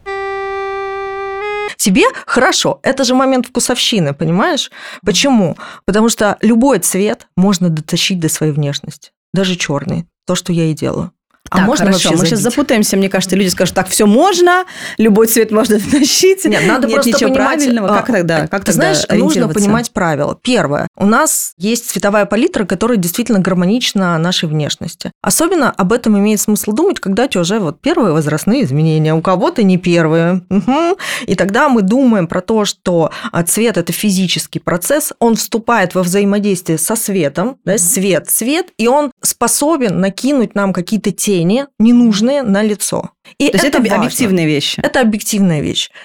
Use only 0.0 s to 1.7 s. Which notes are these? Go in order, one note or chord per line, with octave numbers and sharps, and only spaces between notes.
G4
G#4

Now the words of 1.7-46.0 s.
Тебе хорошо. Это же момент вкусовщины, понимаешь? Почему? Потому что любой цвет можно дотащить до своей внешности, даже черный. То, что я и делаю. А Так, можно хорошо, вообще мы сейчас запутаемся, мне кажется, люди скажут, так, все можно, любой цвет можно носить. Нет, надо Нет просто ничего понимать, правильного. а, Как тогда? Как Ты тогда знаешь, нужно понимать правила. Первое. У нас есть цветовая палитра, которая действительно гармонична нашей внешности. Особенно об этом имеет смысл думать, когда у тебя уже вот первые возрастные изменения. У кого-то не первые. Мгм. И тогда мы думаем про то, что а, цвет– это физический процесс, он вступает во взаимодействие со светом, да, свет, свет, и он способен накинуть нам какие-то тени ненужные на лицо. И То есть это, важно. объективные вещи. Это объективная вещь.